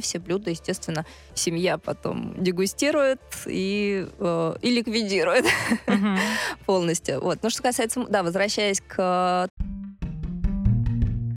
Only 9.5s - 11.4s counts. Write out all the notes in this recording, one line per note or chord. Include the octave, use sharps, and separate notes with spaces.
G3
D#3
F3
G3
A#2
A#2
G2
A#2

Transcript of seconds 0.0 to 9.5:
все блюда, естественно, семья потом дегустирует и, э, и ликвидирует Мгм. полностью. Вот. Но что касается, да, возвращаясь к э,